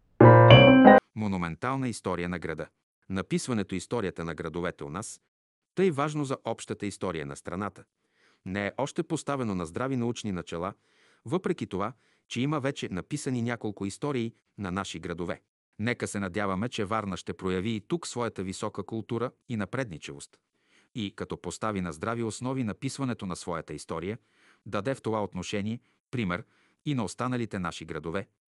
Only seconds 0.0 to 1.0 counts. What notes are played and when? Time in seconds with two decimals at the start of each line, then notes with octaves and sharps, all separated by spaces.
0.20 A#2 C5 B5
0.50 C2 C5 C#5 D7 F#7
0.67 C4
0.84 G#3 B4 C5 G5 A#6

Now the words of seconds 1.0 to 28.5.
монументална история на града. Написването историята на градовете у нас тъй важно за общата история на страната. Не е още поставено на здрави научни начала, въпреки това, че има вече написани няколко истории на наши градове. Нека се надяваме, че Варна ще прояви и тук своята висока култура и напредничевост. И, като постави на здрави основи написването на своята история, даде в това отношение пример и на останалите наши градове,